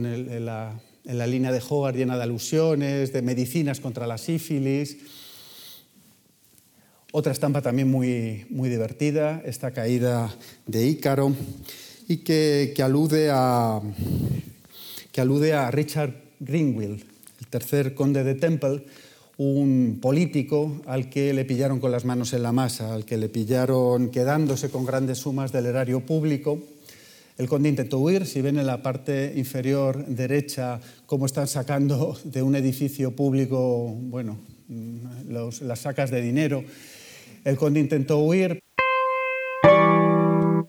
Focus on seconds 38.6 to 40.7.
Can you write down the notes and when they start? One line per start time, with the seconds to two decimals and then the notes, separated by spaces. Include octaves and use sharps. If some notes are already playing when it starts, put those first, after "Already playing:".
38.79 C5
39.64 E3 G3 D5 C#6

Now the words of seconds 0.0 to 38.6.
en, la, línea de Hogarth llena de alusiones, de medicinas contra la sífilis. Otra estampa también muy, muy divertida, esta caída de Ícaro, y que, alude, a, que alude a Richard Greenwill, tercer conde de Temple, un político al que le pillaron con las manos en la masa, al que le pillaron quedándose con grandes sumas del erario público. El conde intentó huir, si ven en la parte inferior derecha cómo están sacando de un edificio público, bueno, las sacas de dinero. El conde intentó huir,